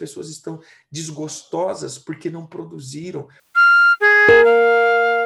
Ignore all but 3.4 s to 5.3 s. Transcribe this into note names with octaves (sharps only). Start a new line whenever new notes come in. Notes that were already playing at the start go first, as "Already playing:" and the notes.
F6
G#4
A#4
F5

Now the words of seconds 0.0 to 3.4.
pessoas estão desgostosas porque não produziram,